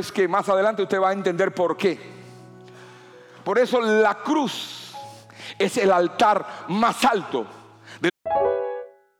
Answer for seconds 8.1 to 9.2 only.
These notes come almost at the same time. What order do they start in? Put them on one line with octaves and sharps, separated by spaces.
E5 G#5 C#5 G4 B4